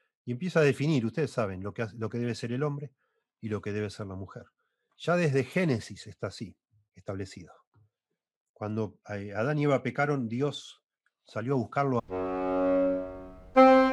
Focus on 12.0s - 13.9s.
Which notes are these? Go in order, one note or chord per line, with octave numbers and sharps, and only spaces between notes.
F#2
C4